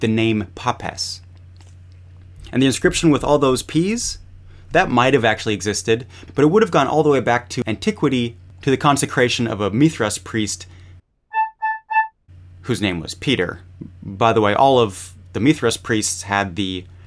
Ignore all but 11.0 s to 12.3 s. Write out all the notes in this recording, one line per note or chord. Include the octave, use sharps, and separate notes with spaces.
A5
A5
A5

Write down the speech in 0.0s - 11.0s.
the name Papes. And the inscription with all those P's, that might have actually existed, but it would have gone all the way back to antiquity to the consecration of a Mithras priest